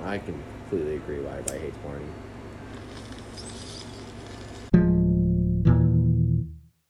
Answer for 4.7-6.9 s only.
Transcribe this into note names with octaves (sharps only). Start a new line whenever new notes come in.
D1 F3 G#3
D#2 A#2 E3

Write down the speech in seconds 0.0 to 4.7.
I completely agree why everybody hates Barney.